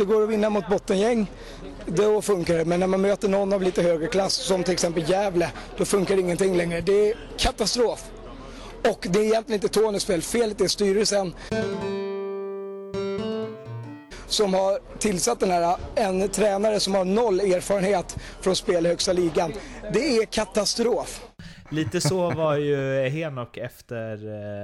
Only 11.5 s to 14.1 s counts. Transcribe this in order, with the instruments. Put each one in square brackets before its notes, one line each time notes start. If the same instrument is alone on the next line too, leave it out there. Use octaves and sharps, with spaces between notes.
[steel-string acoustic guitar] A3
G3
F3
G3
G3
A3
A#2
C3
A#2
D3